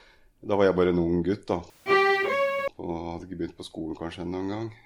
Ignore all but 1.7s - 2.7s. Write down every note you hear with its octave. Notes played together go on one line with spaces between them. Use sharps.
G4
C#5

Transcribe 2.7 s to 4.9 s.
Og hadde ikke begynt på skolen kanskje ennå engang.